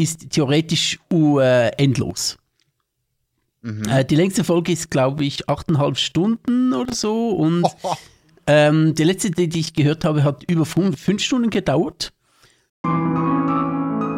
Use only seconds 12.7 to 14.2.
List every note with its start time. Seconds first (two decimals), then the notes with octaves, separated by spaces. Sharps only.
12.84 E3 C6 D6
13.05 E3
13.16 C#6 D#6
13.27 C#4
13.48 C#4 D6 E6
13.69 C#4
13.90 A3
14.01 D#6